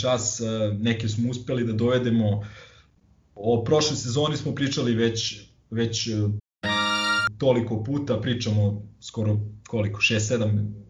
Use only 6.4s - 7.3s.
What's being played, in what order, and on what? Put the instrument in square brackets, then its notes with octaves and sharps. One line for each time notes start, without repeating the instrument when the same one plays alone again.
[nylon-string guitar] G#2 [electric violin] A#5 D6 [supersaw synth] F6